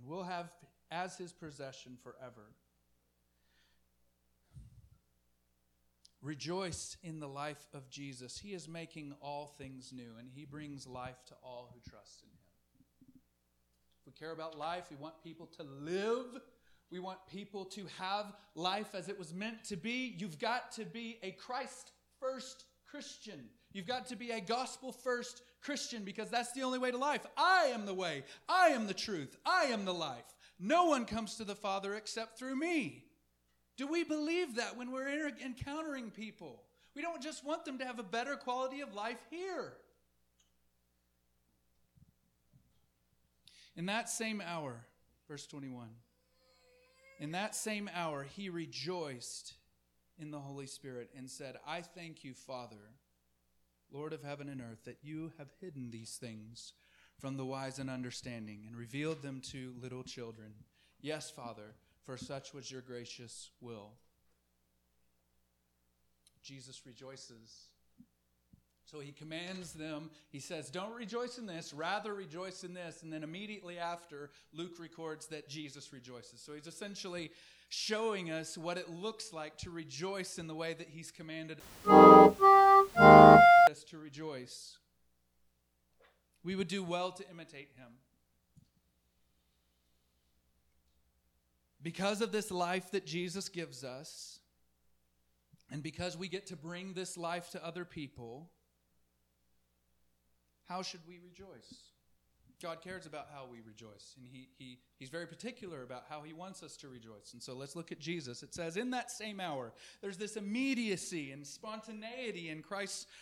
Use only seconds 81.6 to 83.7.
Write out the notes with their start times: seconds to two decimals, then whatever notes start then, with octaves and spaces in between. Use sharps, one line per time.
81.87 F2 D#3 G3 G#4
82.41 G4
82.96 D#2 D#3 G#3 F5